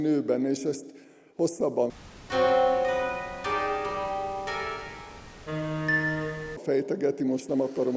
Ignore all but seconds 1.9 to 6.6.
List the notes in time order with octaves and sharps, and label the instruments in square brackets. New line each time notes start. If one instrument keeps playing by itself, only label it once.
[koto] F#3 C4 F4 F#4
B4 D#5
D#4 G4 G#4 A#4 D5 A5
G3
A4 A#4 D5 E5 G#5
[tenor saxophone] D#3
[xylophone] A6